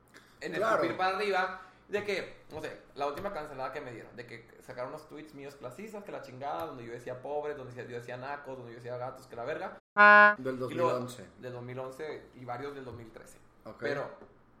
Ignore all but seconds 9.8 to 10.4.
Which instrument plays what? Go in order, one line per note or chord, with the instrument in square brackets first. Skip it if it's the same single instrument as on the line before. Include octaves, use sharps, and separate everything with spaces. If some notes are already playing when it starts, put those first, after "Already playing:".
[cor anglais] G#3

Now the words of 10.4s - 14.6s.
Del Y luego- 2011. del 2011 y varios del 2013. Ok. Pero